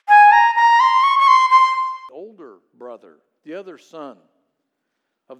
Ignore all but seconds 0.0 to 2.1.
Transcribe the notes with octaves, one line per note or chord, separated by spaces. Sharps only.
G#5
A#5
A#5
C6
C#6
C#6
C6
C6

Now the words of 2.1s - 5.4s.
older brother, the other son of